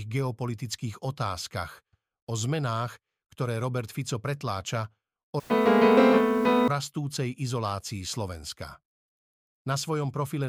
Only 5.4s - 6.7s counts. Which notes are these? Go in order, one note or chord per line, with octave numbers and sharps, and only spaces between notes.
A3 B3
G#3 A#3
A3 B3
A#3 C4
A3 B3
A3 B3